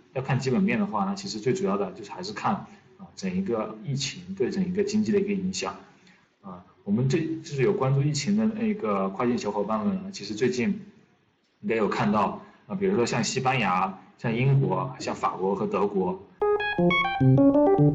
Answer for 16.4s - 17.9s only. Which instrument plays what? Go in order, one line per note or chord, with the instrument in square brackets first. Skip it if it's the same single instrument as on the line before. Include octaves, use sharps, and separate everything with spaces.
[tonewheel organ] G#4
G#5
F3
C#6
G5
C3
C#4
D4
G4
D3